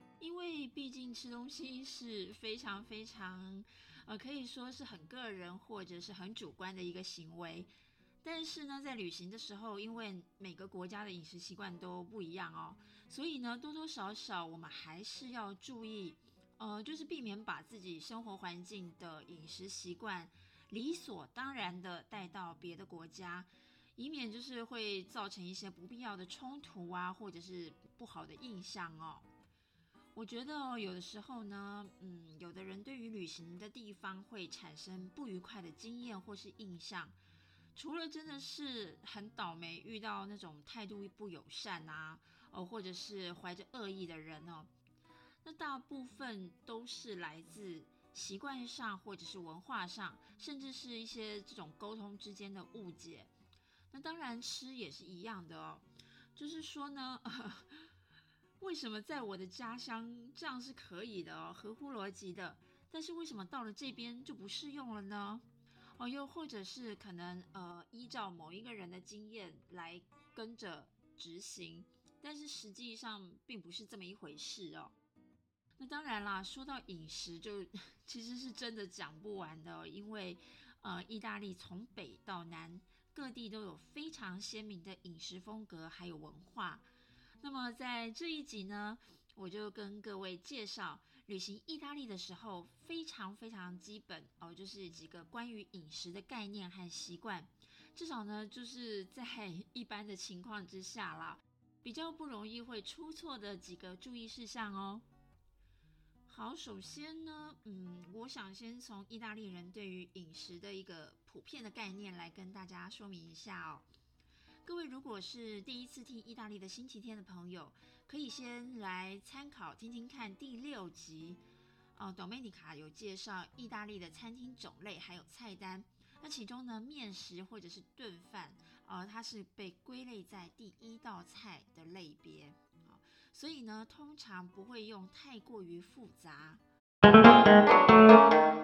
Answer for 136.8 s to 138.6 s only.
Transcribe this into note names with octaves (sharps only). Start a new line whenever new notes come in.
B2 G#3
A3
G#3 A#3 C4 F4
D#3 G#3
F#3 B3 D4
F#3 A3
A#3 C#4
D#3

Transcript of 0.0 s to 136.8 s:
因为毕竟吃东西是非常非常，呃，可以说是很个人或者是很主观的一个行为。但是呢，在旅行的时候，因为每个国家的饮食习惯都不一样哦，所以呢，多多少少我们还是要注意，呃，就是避免把自己生活环境的饮食习惯理所当然的带到别的国家。以免就是会造成一些不必要的冲突啊，或者是不好的印象哦。我觉得哦有的时候呢，嗯，有的人对于旅行的地方会产生不愉快的经验或是印象，除了真的是很倒霉遇到那种态度不友善啊，哦，或者是怀着恶意的人哦，那大部分都是来自习惯上或者是文化上，甚至是一些这种沟通之间的误解。那当然吃也是一样的哦，就是说呢，为什么在我的家乡这样是可以的哦，合乎逻辑的，但是为什么到了这边就不适用了呢？哦，又或者是可能呃依照某一个人的经验来跟着执行，但是实际上并不是这么一回事哦。那当然啦，说到饮食，就其实是真的讲不完的，因为呃意大利从北到南。各地都有非常鲜明的饮食风格，还有文化。那么在这一集呢，我就跟各位介绍旅行意大利的时候非常非常基本哦，就是几个关于饮食的概念和习惯。至少呢，就是在一般的情况之下啦，比较不容易会出错的几个注意事项哦。好，首先呢，嗯，我想先从意大利人对于饮食的一个普遍的概念来跟大家说明一下哦。各位如果是第一次听意大利的星期天的朋友，可以先来参考听听看第六集 哦，Domenica 有介绍意大利的餐厅种类还有菜单。那其中呢，面食或者是炖饭，呃，它是被归类在第一道菜的类别，所以呢，通常不会用太过于复杂